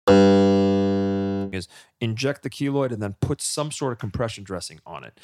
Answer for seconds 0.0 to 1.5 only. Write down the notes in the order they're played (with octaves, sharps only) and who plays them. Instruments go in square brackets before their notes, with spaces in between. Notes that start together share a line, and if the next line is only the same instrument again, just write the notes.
[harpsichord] G2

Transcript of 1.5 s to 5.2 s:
is inject the keloid and then put some sort of compression dressing on it.